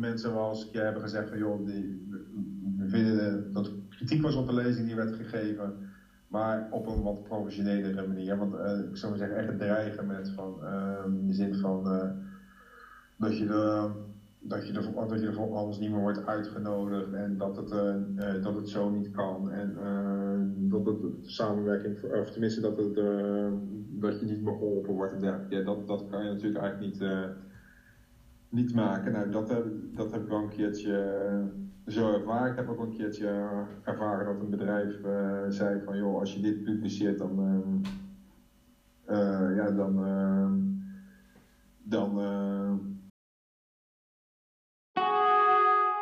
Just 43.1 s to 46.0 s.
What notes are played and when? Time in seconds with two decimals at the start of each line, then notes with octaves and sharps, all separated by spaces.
44.97 F#4 G#4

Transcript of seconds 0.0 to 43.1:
mensen wel eens een keer hebben gezegd van joh, die, we vinden dat kritiek was op de lezing die werd gegeven, maar op een wat professionelere manier. Want ik zou maar zeggen, echt dreigen met van, uh, in de zin van dat je de dat je, er, dat je er anders niet meer wordt uitgenodigd en dat het, uh, uh, dat het zo niet kan. En uh, dat het samenwerking, of tenminste dat, het, dat je niet meer geholpen wordt. Ja, dat, dat kan je natuurlijk eigenlijk niet, niet maken. Nou, dat, heb, dat heb ik wel een keertje zo ervaren. Ik heb ook een keertje ervaren dat een bedrijf zei van joh, als je dit publiceert dan, ja, dan, dan